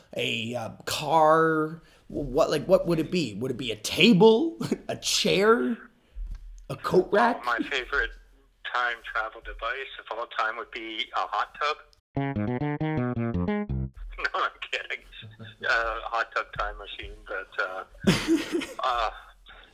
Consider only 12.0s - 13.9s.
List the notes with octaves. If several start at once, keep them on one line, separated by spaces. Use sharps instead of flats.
C#3
G#2
B2
D3
D#3
B2
A#2
F2
G#3
C2